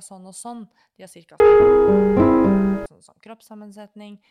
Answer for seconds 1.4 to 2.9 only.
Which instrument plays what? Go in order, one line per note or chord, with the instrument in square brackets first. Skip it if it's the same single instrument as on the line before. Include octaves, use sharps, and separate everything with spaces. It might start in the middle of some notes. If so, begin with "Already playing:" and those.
Already playing: [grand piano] G#4 A#4
[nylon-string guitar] C4 E4
G3
C4 E4
G3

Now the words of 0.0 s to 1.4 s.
sånn og sånn. De har ca.